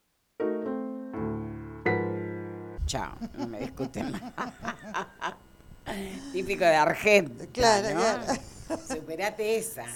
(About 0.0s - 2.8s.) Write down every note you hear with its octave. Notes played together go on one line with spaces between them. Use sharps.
A3 D#4 F#4 A#4
A3 C4
D2 A2
G#2 F3 A#4 B4 F#5 B6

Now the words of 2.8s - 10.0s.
Chao, no me discuten más. Típico de Argentina, Claro, ¿no? claro. Superate esa.